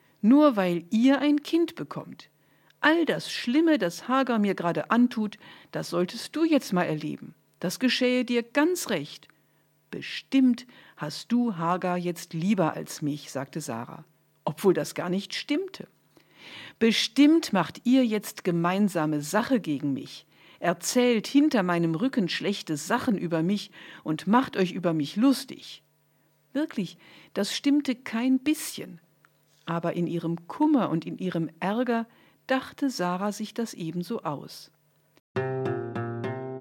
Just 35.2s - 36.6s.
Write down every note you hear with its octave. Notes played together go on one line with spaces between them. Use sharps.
C3
A#2
A#2
C3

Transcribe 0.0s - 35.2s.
nur weil ihr ein Kind bekommt. All das Schlimme, das Hagar mir gerade antut, das solltest du jetzt mal erleben. Das geschähe dir ganz recht. Bestimmt hast du Hagar jetzt lieber als mich, sagte Sarah, obwohl das gar nicht stimmte. Bestimmt macht ihr jetzt gemeinsame Sache gegen mich, erzählt hinter meinem Rücken schlechte Sachen über mich und macht euch über mich lustig. Wirklich, das stimmte kein bisschen. Aber in ihrem Kummer und in ihrem Ärger dachte Sarah sich das ebenso aus.